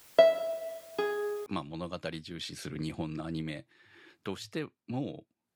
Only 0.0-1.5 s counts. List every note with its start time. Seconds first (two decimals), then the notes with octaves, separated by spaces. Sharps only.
0.18 E5
0.98 G#4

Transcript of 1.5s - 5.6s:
まあ物語重視する日本のアニメとしても、